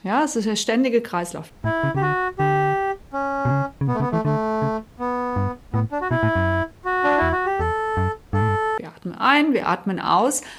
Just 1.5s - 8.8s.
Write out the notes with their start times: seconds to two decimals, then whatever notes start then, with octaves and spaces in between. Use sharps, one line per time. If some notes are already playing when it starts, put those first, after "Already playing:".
1.64 A2 E4
1.83 C#3
1.95 C#3 G4
2.01 D3 F#4
2.39 D3 G4
3.13 C#4
3.45 B2
3.51 C#3
3.81 C#3
3.88 B2 B3
3.95 A3
4.00 C#3 B3
4.12 E3 A3
4.25 D3 A3
4.62 C#3
4.99 B3
5.36 G2
5.73 A2 B3
5.92 D4
6.01 F#4
6.11 B2 E4
6.23 A2
6.36 F#2
6.85 F#4
7.04 D4
7.18 E2 E4
7.32 F#4
7.46 G4
7.59 E2 A4
7.97 F#2
8.33 G2 A4
8.42 A2
8.48 G2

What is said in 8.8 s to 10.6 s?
Wir atmen ein, wir atmen aus